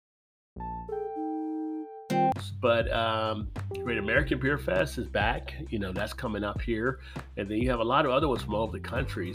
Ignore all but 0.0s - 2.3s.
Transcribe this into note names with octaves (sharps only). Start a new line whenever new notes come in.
A#1 A5
G#4 A4 G5
D#4
D#3 G3 C4 F4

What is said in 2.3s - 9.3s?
But um, Great American Beer Fest is back. You know, that's coming up here. And then you have a lot of other ones from all over the country.